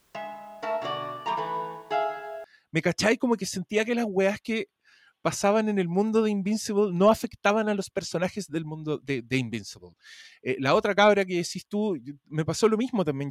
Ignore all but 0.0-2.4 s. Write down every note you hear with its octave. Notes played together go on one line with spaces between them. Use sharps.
G#3 E5
A3 A#4 E5 A5
B2 D3 F#4 D5
E2 A#2 G3 A3 A#5
E3 A3 B4
G#4 E5 F5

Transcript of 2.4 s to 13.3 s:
Me cachai como que sentía que las weas que pasaban en el mundo de Invincible no afectaban a los personajes del mundo de, de Invincible. Eh, la otra cabra que decís tú, me pasó lo mismo también.